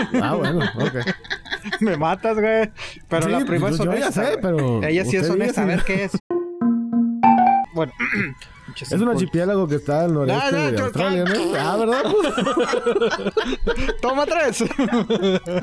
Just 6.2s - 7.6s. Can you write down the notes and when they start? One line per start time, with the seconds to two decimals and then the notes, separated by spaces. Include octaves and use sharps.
6.31 F4
6.61 A#3
6.93 A#3
7.23 A#3 G5 A5
7.38 F#5
7.47 G5